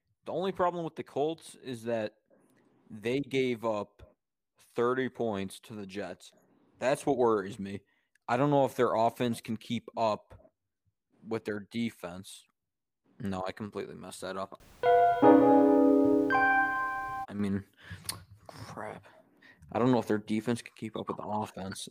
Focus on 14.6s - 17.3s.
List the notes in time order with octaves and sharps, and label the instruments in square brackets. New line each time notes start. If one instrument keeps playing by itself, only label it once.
[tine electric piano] B4 F5
C#4 D#4 G#4 B4 D5
G5 C6 G6